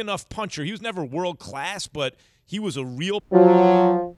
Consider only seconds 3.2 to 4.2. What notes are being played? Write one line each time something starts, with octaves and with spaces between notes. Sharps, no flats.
F3 F#3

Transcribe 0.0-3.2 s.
enough puncher. He was never world class, but he was a real